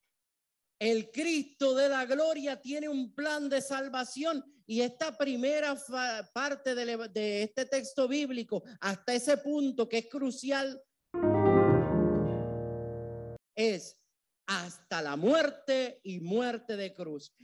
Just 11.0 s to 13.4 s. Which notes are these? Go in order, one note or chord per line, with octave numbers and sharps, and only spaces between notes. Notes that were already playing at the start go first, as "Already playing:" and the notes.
F4
G#2 D#4
G4
F3 C4 G4
F4
D#2 D#4
D3 F3 G#3
A#2